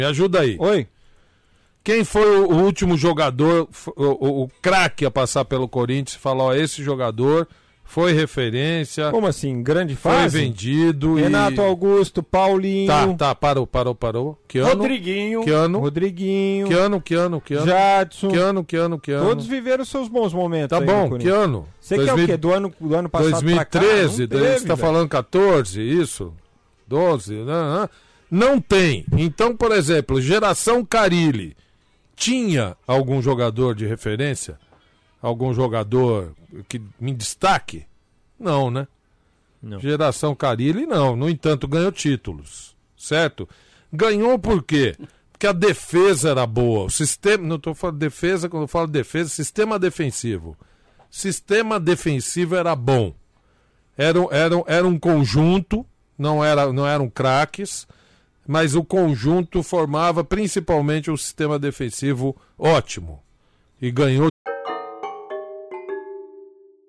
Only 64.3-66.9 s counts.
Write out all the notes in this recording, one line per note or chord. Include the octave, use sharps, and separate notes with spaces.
E4 A#4 C#5 G5
E4 A4 E5 F#5 C6 D6
G#4 G5 A5 C6 C#6
G4 D#5 C#6
F#4 A5
D#4 G4